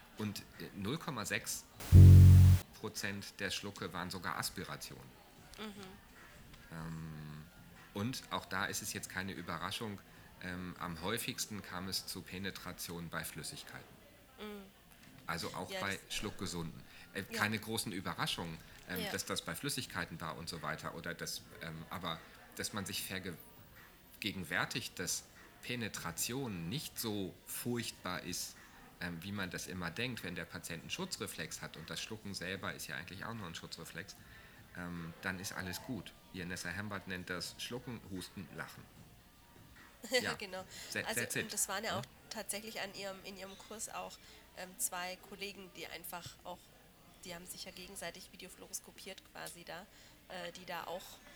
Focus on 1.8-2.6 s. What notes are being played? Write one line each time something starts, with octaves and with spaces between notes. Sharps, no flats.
F#1 F#2 C#3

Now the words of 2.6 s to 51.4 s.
Prozent der Schlucke waren sogar Aspirationen. Ähm, und auch da ist es jetzt keine Überraschung, ähm, am häufigsten kam es zu Penetration bei Flüssigkeiten. Also auch Ja, bei Schluckgesunden. Äh, Ja. keine großen Überraschungen, ähm, Ja. dass das bei Flüssigkeiten war und so weiter. Oder dass, ähm, aber dass man sich vergegenwärtigt, dass Penetration nicht so furchtbar ist, ähm, wie man das immer denkt, wenn der Patient einen Schutzreflex hat und das Schlucken selber ist ja eigentlich auch nur ein Schutzreflex, ähm, dann ist alles gut. Nessa Hambert nennt das Schlucken, Husten, Lachen. Ja, genau. Also, und das waren ja auch tatsächlich an ihrem, in ihrem Kurs auch ähm, zwei Kollegen, die einfach auch, die haben sich ja gegenseitig videofluoroskopiert quasi da, äh, die da auch